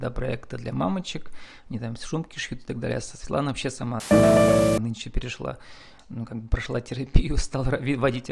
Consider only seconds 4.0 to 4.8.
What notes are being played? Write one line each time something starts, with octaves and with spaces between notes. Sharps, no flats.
B1 A2 E3 D5
E5
D5
C#5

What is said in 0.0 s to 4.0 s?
да, проекты для мамочек, они там шумки шьют и так далее. А Светлана вообще сама